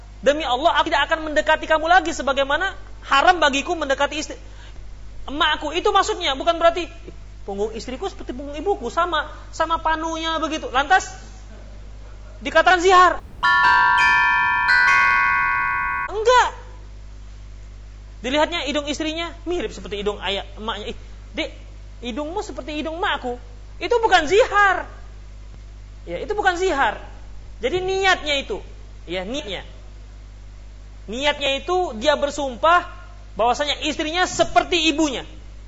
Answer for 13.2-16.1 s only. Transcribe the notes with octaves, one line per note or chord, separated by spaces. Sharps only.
B5 C#6 F6 A6
A#5 B5 G6
A6 D7 D#7 G7
F#6 G6 B6
C#6 C7 C#7 D#7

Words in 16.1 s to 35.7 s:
Enggak. Dilihatnya hidung istrinya mirip seperti hidung ayah emaknya. Dek, hidungmu seperti hidung emakku. Itu bukan zihar. Ya, itu bukan zihar. Jadi niatnya itu, ya niatnya. Niatnya itu dia bersumpah bahwasanya istrinya seperti ibunya.